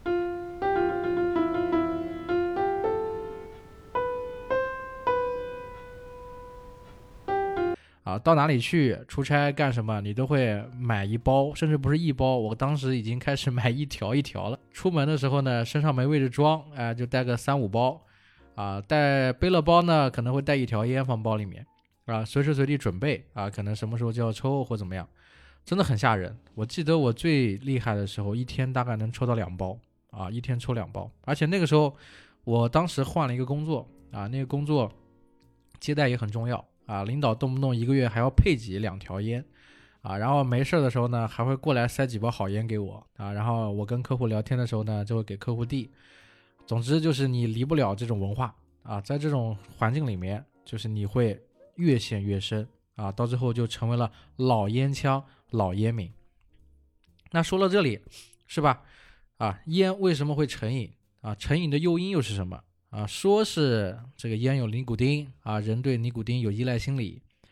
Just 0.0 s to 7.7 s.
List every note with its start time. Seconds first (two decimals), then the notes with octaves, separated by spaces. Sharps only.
0.06 F4
0.62 G4
0.76 F4
0.89 F4
1.04 F4
1.17 F4
1.36 E4
1.54 F4
1.72 E4
2.29 F4
2.56 G4
2.84 A4
3.95 B4
4.50 C5
5.07 B4
7.28 G4
7.57 F4